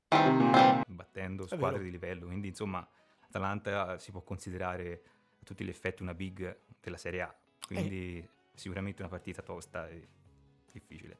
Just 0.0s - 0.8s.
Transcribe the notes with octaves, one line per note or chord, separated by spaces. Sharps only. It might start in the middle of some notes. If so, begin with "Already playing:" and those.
D#3 E3 G3 C4
C3
A#2
E3 G3 C4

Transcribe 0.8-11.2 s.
battendo squadre di livello, quindi insomma Atalanta si può considerare a tutti gli effetti una big della Serie A, quindi Eh. sicuramente una partita tosta e difficile.